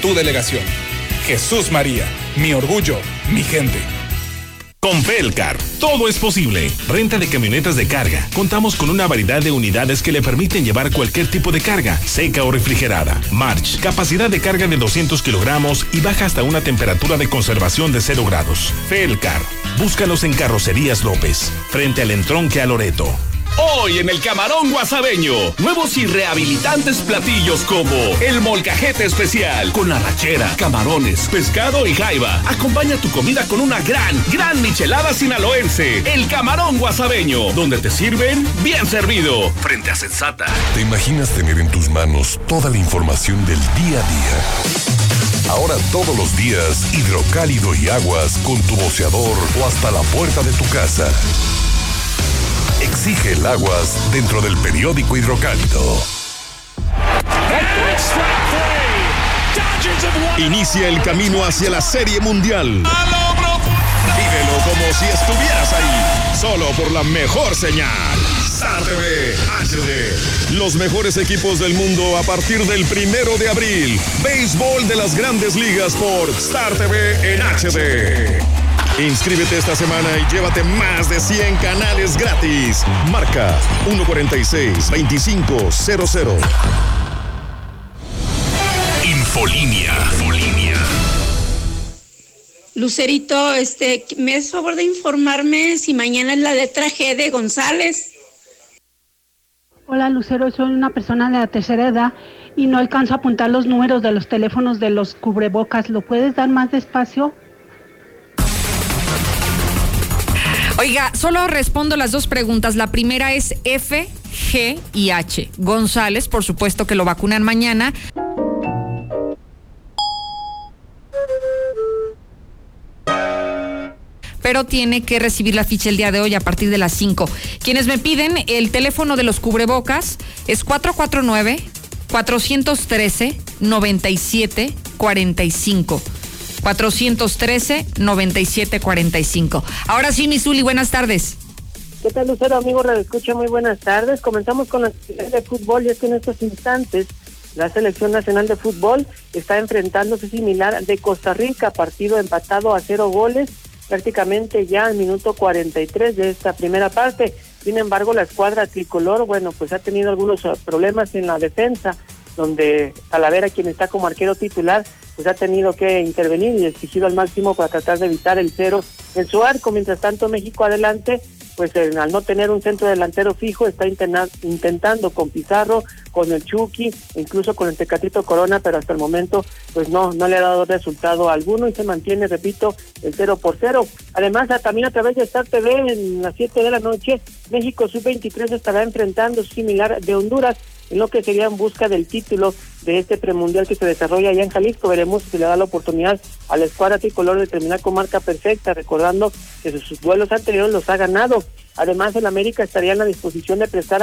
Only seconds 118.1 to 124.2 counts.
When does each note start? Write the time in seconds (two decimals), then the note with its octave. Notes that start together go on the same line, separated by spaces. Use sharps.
118.16 E4 F#4 F5 G#5
118.37 G#3 A#3 D4 D#4 C5 D5
118.63 B1 A#2 F#5 A5 E7
119.10 D4 G4 A#4 C5 D5 D#5
119.98 G#5
121.14 C#5
121.28 C5
121.41 C5
121.75 A4
123.07 F#2 D#5